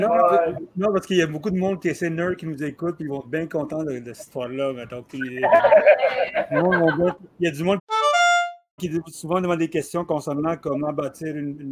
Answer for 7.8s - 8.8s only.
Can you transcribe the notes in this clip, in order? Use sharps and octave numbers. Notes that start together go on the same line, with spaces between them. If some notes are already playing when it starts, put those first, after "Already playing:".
A4
D5
F5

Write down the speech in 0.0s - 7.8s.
non, non, parce qu'il y a beaucoup de monde qui est nerds qui nous écoute, puis ils vont être bien contents de, de cette histoire-là. Donc, il, y a du monde